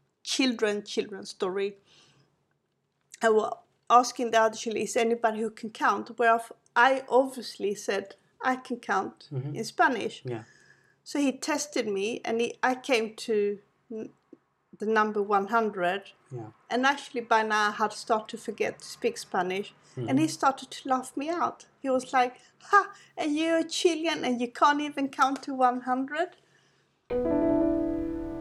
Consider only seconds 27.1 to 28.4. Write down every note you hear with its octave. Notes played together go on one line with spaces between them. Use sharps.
B3
E4
D4
E4
D4
D4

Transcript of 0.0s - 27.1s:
children, children story. I was asking the other Chile, is anybody who can count? Where I obviously said, I can count in Spanish. Yeah. So he tested me, and he, I came to the number 100. Yeah. And actually, by now, I had started to forget to speak Spanish. And he started to laugh me out. He was like, Ha, and you're a Chilean and you can't even count to 100?